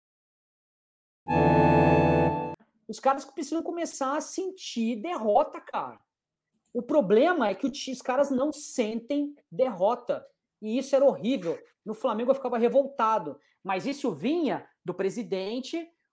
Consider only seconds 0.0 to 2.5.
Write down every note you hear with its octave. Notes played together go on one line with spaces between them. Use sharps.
F2 D3 E3 B3 G#5 A5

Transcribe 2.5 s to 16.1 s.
os caras precisam começar a sentir derrota, cara. O problema é que os caras não sentem derrota. E isso era horrível. No Flamengo eu ficava revoltado. Mas isso vinha do presidente